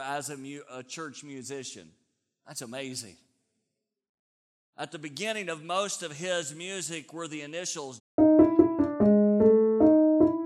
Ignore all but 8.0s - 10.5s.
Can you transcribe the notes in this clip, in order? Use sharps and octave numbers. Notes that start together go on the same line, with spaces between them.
D#4
E4
E4
D4
G#3
A3
D#4
E4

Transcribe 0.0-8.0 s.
as a, mu- a church musician. That's amazing. At the beginning of most of his music were the initials